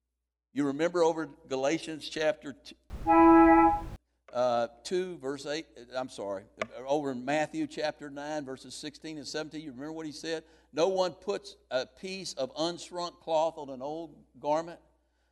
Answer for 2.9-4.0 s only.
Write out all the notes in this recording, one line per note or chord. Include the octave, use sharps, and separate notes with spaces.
E4 G#5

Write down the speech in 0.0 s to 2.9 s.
You remember over Galatians chapter